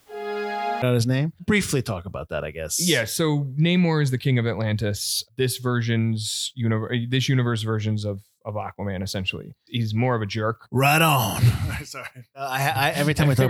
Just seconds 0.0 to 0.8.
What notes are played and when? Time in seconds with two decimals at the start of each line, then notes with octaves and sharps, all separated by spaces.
0.11 G#3 G#4 F5 G#5
0.48 A#3